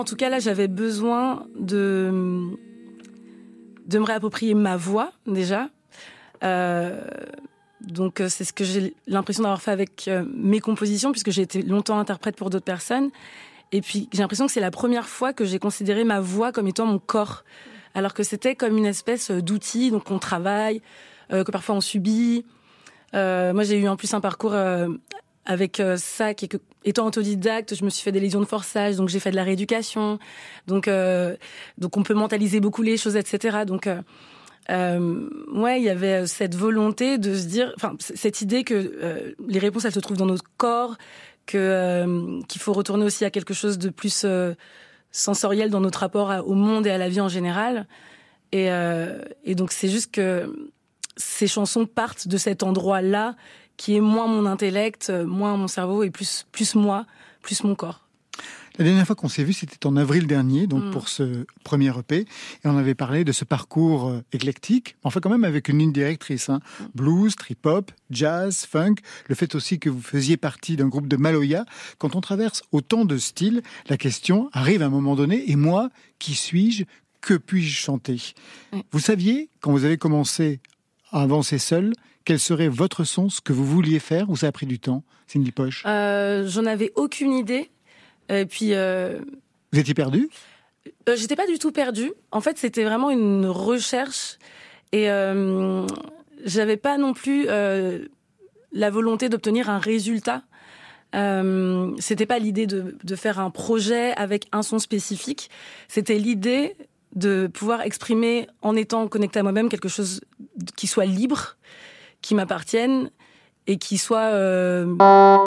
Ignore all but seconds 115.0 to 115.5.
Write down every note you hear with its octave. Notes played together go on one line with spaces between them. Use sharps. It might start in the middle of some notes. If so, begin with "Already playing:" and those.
Already playing: G3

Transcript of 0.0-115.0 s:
tout cas, là, j'avais besoin de de me réapproprier ma voix déjà. Euh, donc euh, c'est ce que j'ai l'impression d'avoir fait avec euh, mes compositions, puisque j'ai été longtemps interprète pour d'autres personnes. Et puis j'ai l'impression que c'est la première fois que j'ai considéré ma voix comme étant mon corps, alors que c'était comme une espèce d'outil, donc on travaille, que parfois on subit. Moi j'ai eu en plus un parcours avec euh, ça qui est que étant autodidacte, je me suis fait des lésions de forçage, donc j'ai fait de la rééducation, donc euh, donc on peut mentaliser beaucoup les choses, etc. Donc euh, euh, ouais, il y avait cette volonté de se dire, enfin cette idée que euh, les réponses elles se trouvent dans notre corps, que euh, qu'il faut retourner aussi à quelque chose de plus sensoriel dans notre rapport au monde et à la vie en général. Et, et donc c'est juste que ces chansons partent de cet endroit-là qui est moins mon intellect, euh, moins mon cerveau et plus plus moi, plus mon corps. La dernière fois qu'on s'est vu, c'était en avril dernier, donc Mm. pour ce premier EP, et on avait parlé de ce parcours euh, éclectique, enfin quand même avec une ligne directrice, hein. blues, trip-hop, jazz, funk, le fait aussi que vous faisiez partie d'un groupe de Maloya. Quand on traverse autant de styles, la question arrive à un moment donné, et moi, qui suis-je? Que puis-je chanter? Vous saviez, quand vous avez commencé à avancer seul, quel serait votre son, ce que vous vouliez faire, ou ça a pris du temps Cindy Poche Euh, J'en avais aucune idée. Et puis, euh, Vous étiez perdu euh, j'étais pas du tout perdue. En fait, c'était vraiment une recherche. Et euh, j'avais pas non plus euh, la volonté d'obtenir un résultat. Euh, c'était pas l'idée de, de faire un projet avec un son spécifique. C'était l'idée de pouvoir exprimer en étant connecté à moi-même quelque chose qui soit libre, qui m'appartienne et qui soit euh,